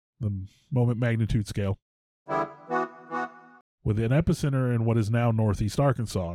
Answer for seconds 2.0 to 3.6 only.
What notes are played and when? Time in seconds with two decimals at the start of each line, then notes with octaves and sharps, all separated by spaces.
2.28 E2 D3 G3 B3 E4
2.69 E3 B3 F#4
3.09 E3 B3 F#4